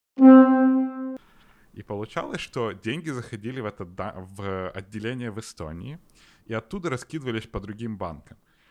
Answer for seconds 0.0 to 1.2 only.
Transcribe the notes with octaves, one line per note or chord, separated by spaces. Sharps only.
C4